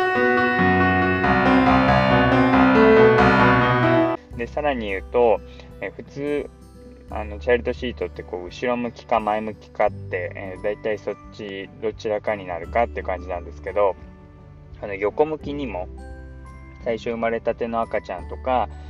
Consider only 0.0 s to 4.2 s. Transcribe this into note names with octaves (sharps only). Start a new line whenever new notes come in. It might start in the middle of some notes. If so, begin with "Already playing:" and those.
Already playing: F#4
B3
F#4
F#2
F#4
F#4
C2
C4
C2
C2
B2
C4
C2
A3
B2
C2
B2
B2
E4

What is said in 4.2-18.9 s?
で、さらに言うと、え、普通、あのチャイルドシートってこう後ろ向きか前向きかって、えー、大体そっちどちらかになるかって感じなんですけどあの横向きにも最初生まれたての赤ちゃんとか、